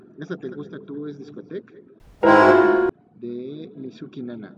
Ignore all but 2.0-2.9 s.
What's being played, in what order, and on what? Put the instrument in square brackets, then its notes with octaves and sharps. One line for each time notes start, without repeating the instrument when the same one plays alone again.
[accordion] G#2 D#3 G#3 C4 E4 [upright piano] A#4
[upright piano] F#4
F4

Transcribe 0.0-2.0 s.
Esta te gusta tú, es discoteca